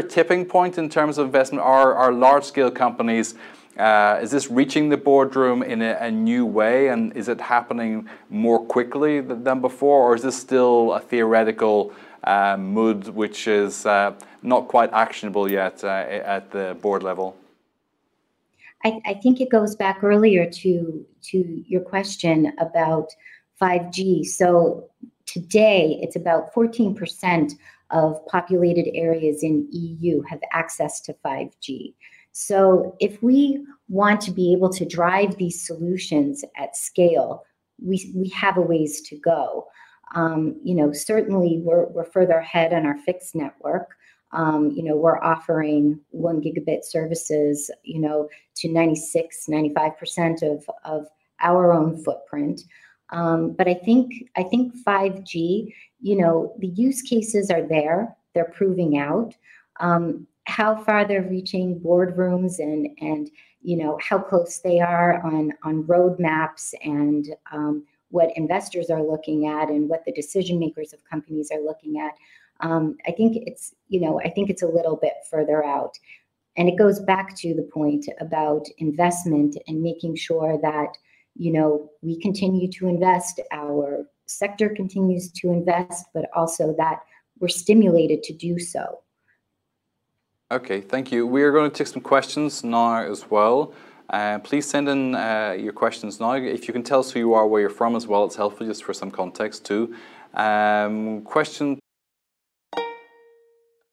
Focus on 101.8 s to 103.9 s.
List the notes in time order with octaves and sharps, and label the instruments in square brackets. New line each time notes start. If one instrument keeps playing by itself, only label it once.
[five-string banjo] A#4 A#5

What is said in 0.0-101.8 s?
a tipping point in terms of investment? Are, are large scale companies, uh, is this reaching the boardroom in a, a, new way and is it happening more quickly than before or is this still a theoretical uh, mood which is uh, not quite actionable yet uh, at the board level? I, I think it goes back earlier to to your question about 5G. So Today, it's about 14% of populated areas in EU have access to 5G. So if we want to be able to drive these solutions at scale, we, we have a ways to go. Um, you know, certainly we're, we're further ahead on our fixed network. Um, you know, we're offering one gigabit services, you know, to 96, 95% of, of our own footprint. Um, but I think I think 5G, you know, the use cases are there. They're proving out. Um, how far they're reaching boardrooms and and you know how close they are on on roadmaps and um, what investors are looking at and what the decision makers of companies are looking at. Um, I think it's you know I think it's a little bit further out, and it goes back to the point about investment and making sure that you know we continue to invest, our sector continues to invest, but also that we're stimulated to do so. Okay, thank you. We are going to take some questions now as well. Uh, please send in uh, your questions now. If you can tell us who you are, where you're from as well, it's helpful just for some context too. Um, question